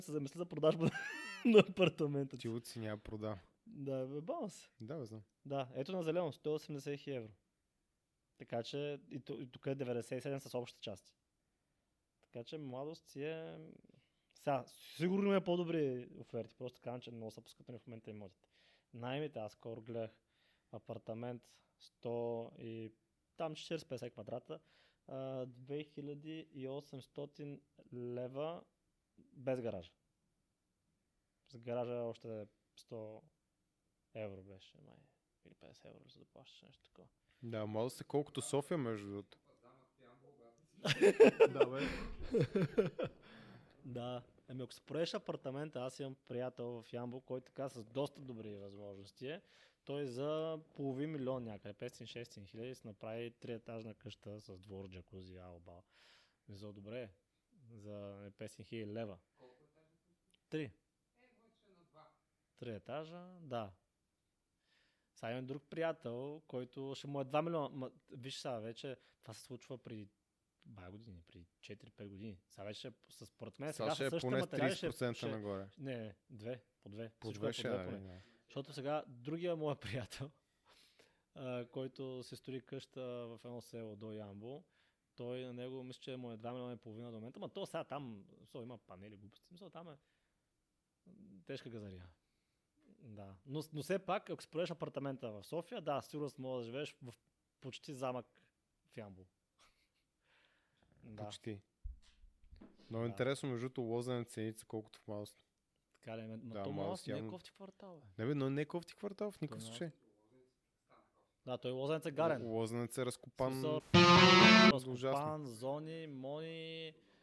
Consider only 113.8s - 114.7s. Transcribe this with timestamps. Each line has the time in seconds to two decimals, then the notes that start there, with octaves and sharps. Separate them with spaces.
113.95 F3
114.17 F#3
114.40 A3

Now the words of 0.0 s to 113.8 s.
се замисли за продажба на, апартамента. Ти от си няма прода. Да, бе, баланс. Да, бе, знам. Да, ето на зелено, 180 хиляди евро. Така че и, и тук е 97 с общите части. Така че младост си е... Сега, сигурно има по-добри оферти, просто казвам, че много са поскъпени в момента имотите. Наймите, аз скоро гледах апартамент 100 и там 40-50 квадрата, 2800 лева без гаража. С гаража още 100 евро беше, май. Или 50 евро, за да плащаш нещо такова. Да, мога да се колкото София, между другото. да, бе. да. Ами ако се проеш апартамента, аз имам приятел в Ямбо, който така с доста добри възможности е. Той за половин милион някъде, 500-600 хиляди, се направи триетажна къща с двор, джакузи, алба. За добре, за 500 хиляди лева. Колко етажа? Три. Е, е на два. Три етажа, да. Сега имам друг приятел, който ще му е 2 милиона. Ма, виж сега, вече това се случва при бая години, при 4-5 години. Сега вече с според мен, сега, Сега ще е поне с материали 30% ще, нагоре. Не, не, две, по две. По две е ще е, поне. да. Защото сега другия мой приятел, а, който се строи къща в едно село до Ямбо, той на него мисля, че му е 2 милиона и половина до момента, но то сега там со, има панели, глупости, мисля, там е тежка газария. Да. Но, но все пак, ако си проеш апартамента в София, да, сигурно можеш да живееш в почти замък в Ямбо. Да, Почти. Много Да. интересно, между другото, лозене ценица, колкото в Маус. Така ли? е, Ма, Да, то ма, Маус не е явно- кофти квартал, бе. Не бе, но не е кофти квартал в никакъв Той случай. Да, той Лозенец е гарен. Лозенец е разкопан Смисъл,